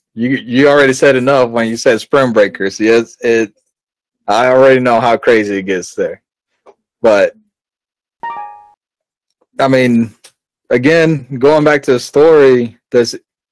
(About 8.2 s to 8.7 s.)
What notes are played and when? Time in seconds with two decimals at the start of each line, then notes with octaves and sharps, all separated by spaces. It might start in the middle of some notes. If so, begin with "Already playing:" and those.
8.23 A#5
8.30 D6
8.37 G#5